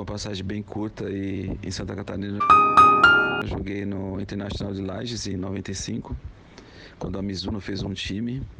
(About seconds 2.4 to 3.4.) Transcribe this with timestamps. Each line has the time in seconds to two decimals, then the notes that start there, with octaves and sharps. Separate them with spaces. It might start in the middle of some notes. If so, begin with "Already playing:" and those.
Already playing: D6
2.50 D#6
2.77 D#6
3.04 F6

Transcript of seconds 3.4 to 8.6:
eu joguei no Internacional de Lages em 95 quando a Mizuno fez um time